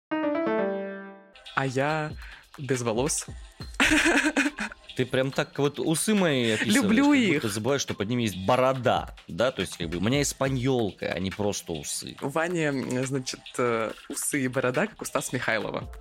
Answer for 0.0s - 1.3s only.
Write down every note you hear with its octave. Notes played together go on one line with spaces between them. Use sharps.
D#4
D4
E4
A3
G3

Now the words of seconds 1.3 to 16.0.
а я без волос. Ты прям так вот усы мои описываешь. Люблю их. Ты забываешь, что под ними есть борода, да, то есть как бы у меня испаньолка, а не просто усы. У Вани, значит, э, усы и борода, как у Стаса Михайлова.